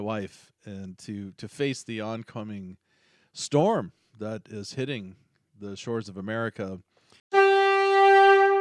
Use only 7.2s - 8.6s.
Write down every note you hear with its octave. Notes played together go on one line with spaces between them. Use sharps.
G4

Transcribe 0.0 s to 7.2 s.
wife, and to to face the oncoming storm that is hitting the shores of America.